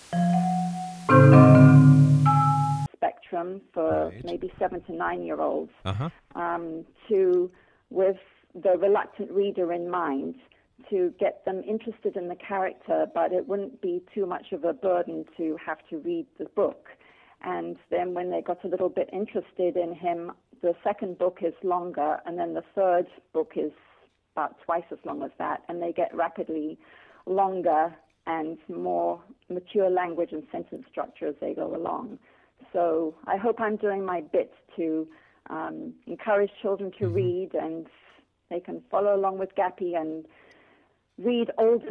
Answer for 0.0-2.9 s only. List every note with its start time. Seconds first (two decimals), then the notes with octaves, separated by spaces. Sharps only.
0.13 F3
0.33 F#5
1.09 A2 C#3 C4 D#4 C5 G6
1.32 D3 F#3 C4 D#5 D6
1.55 D3 C4
2.26 G#5 E6